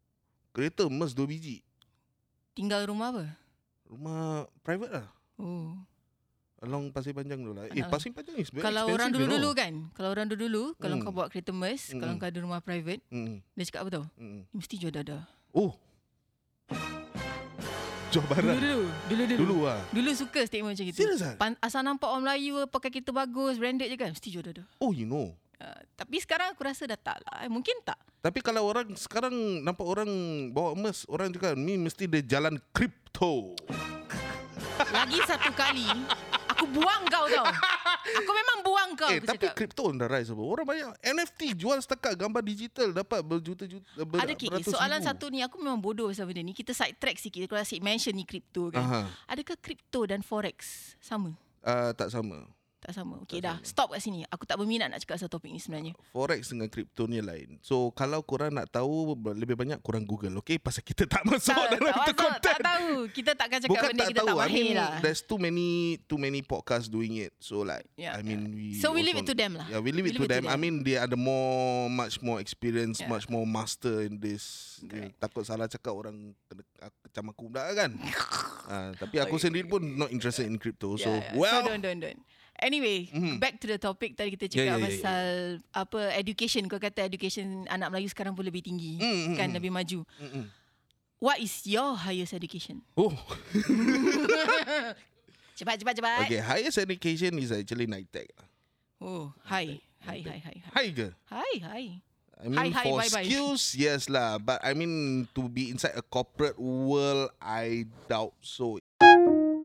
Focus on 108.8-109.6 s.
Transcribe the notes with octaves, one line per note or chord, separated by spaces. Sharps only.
F4 G#5
D#4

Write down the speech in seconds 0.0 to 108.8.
Kereta emas dua biji. Tinggal rumah apa? Rumah private lah. Oh. Along Pasir Panjang tu lah. Eh. Pasir Panjang is very Kalau orang dulu-dulu know. kan, kalau orang dulu-dulu, kalau Hmm. kau bawa kereta mes, kalau Mm. kau ada rumah private, Mm, dia cakap apa tau? mm. Ni mesti jual dada. Oh. Johor Barat. Dulu-dulu. Dulu-dulu. Dulu lah. Dulu suka statement macam gitu. Serious ah? Pan- asal nampak orang Melayu pakai kereta bagus, branded je kan, mesti jual dada. Oh, you know. Uh, tapi sekarang aku rasa dah tak lah. Mungkin tak. Tapi kalau orang sekarang nampak orang bawa emas, orang cakap ni mesti dia jalan kripto. Lagi satu kali, aku buang kau tau. Aku memang buang kau. eh, tapi cakap. kripto dah rise apa? Orang banyak NFT jual setakat gambar digital dapat berjuta-juta ber, Ada beratus soalan ribu. satu ni aku memang bodoh pasal benda ni. Kita side track sikit kalau asyik mention ni kripto kan. Aha. Adakah kripto dan forex sama? Uh, tak sama. Tak sama. Okey dah. Stop kat sini. Aku tak berminat nak cakap pasal topik ni sebenarnya. Forex dengan kripto ni lain. So kalau korang nak tahu lebih banyak korang Google, okay? Pasal kita tak masuk tak, dalam tak, tu masuk, konten. tak tahu. Kita takkan cakap Bukan benda tak kita tahu. tak I mahir mean, lah. there's too many too many podcasts doing it. So like, Yeah, I mean, we So we leave it to them lah. Yeah, we leave it to them. I mean, they are the more, much more experience, Yeah. much more master in this. Correct. Takut salah cakap orang kena kecam aku pula kan. uh, tapi aku sendiri pun not interested in crypto. So, Yeah, yeah. well, so don't don't don't. Anyway, Mhm. back to the topic tadi kita Yeah, cakap yeah, yeah, pasal apa education. Kau kata education anak Melayu sekarang pun lebih tinggi, Mm, mm, kan mm. lebih maju. Mm-mm. What is your highest education? oh, Cepat cepat cepat. okay. Highest education is actually NITEC. Oh, hi. Hi hi hi hi. High ke? Hi hi. I mean, Hi, hi, for bye, bye. skills, yes lah. But I mean, to be inside a corporate world, I doubt so.